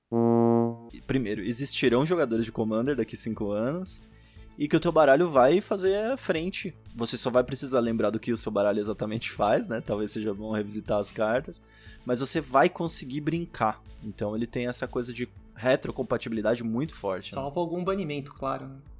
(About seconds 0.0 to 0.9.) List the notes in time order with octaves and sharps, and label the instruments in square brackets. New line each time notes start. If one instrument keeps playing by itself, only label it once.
[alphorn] A#2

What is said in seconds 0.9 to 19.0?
primeiro, existirão jogadores de Commander daqui 5 anos, e que o teu baralho vai fazer a frente. Você só vai precisar lembrar do que o seu baralho exatamente faz, né? Talvez seja bom revisitar as cartas, mas você vai conseguir brincar. Então ele tem essa coisa de retrocompatibilidade muito forte. Salvo né? algum banimento, claro, né?